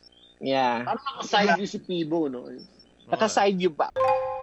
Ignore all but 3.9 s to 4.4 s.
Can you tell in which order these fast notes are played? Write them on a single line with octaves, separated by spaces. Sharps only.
C5 C6 G5 G#5